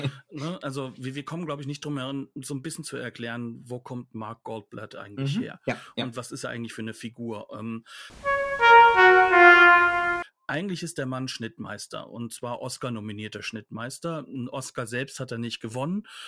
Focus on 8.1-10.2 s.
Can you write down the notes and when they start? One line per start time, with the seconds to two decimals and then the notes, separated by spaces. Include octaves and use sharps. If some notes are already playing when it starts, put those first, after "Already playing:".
8.25 C#5
8.61 A#4
8.97 F#4
9.32 F4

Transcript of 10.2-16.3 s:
eigentlich ist der Mann Schnittmeister und zwar Oscar-nominierter Schnittmeister. Ein Oscar selbst hat er nicht gewonnen,